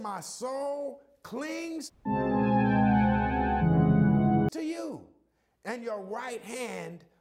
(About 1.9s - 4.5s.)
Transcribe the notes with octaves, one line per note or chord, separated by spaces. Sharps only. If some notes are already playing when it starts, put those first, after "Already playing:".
C#2 B2 G#3 C4 A5
G#5
G5
F#5
G1 F2 C#3 E3 G#3